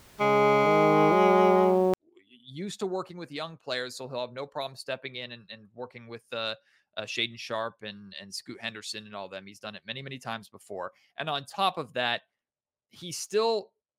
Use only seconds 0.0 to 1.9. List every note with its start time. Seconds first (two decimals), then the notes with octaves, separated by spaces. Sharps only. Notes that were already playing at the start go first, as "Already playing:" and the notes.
0.20 C#3 G#3
0.67 D#3
1.12 F#3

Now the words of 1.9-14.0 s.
used to working with young players, so he'll have no problem stepping in and, and working with uh, uh, Shaedon Sharpe and and Scoot Henderson and all them. He's done it many many times before. And on top of that, he still